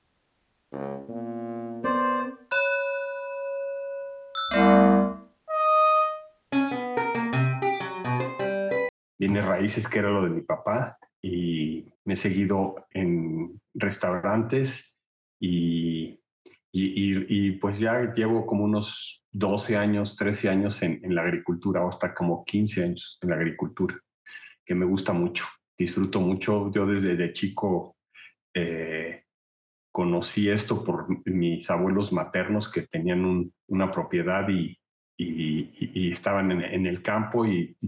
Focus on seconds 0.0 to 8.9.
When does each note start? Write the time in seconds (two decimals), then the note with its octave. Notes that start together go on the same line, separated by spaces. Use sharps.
0.72 C#2
1.09 A#2 B3
1.84 B3 C4 A#4 C5 D5
2.51 C#5 B5 F#6
4.35 E6 F#6
4.51 C2 A3 B3
5.50 D#5
6.52 C#4
6.71 B3
6.97 A#4
7.15 A#3
7.33 C3
7.62 G4
7.80 F#3
8.04 B2
8.20 C5
8.39 G3
8.71 B4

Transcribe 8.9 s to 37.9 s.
Viene raíces, que era lo de mi papá, y me he seguido en restaurantes y, y, pues ya llevo como unos 12 años, 13 años en, la agricultura, o hasta como 15 años en la agricultura, que me gusta mucho, disfruto mucho. Yo desde de chico eh, conocí esto por mis abuelos maternos que tenían una propiedad y, y, estaban en, el campo y,